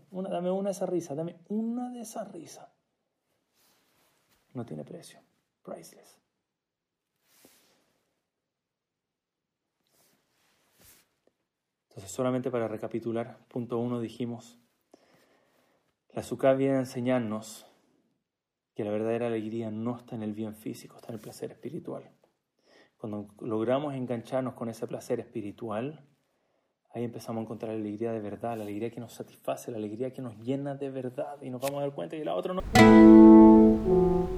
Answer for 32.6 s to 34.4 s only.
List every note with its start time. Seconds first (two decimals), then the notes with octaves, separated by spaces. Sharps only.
32.75 A3 B3 E4
33.86 F3 F#4